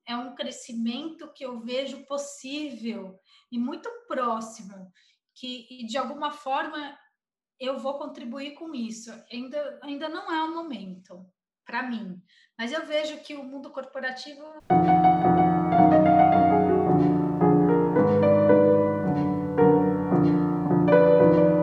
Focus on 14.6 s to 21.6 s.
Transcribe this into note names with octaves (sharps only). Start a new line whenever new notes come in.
F2 D#3 F#5
F#5
F#5
F2 D#3 F#5
F#5
F5
F#2 D#3 F#5
D#5
F5
F#5
F#2 D#3 F5
G#4
F#4
F2 D3
F2 D3 G#4
A#4
G#2 D#3 B4
D5
G#2 D#3 B4
F#2 D3
F#2 D3 A#4
F2 D3
D3
F2
D5
B4
F2 D#3 B4
D5